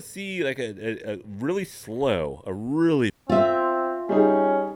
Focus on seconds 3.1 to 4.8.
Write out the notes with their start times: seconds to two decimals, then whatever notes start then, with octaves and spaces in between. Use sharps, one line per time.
3.29 C4 F4 E5
4.09 G3 C#4 D#4 G#4